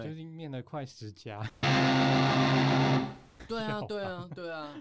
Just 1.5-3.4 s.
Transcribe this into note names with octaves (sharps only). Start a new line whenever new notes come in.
C#2 C3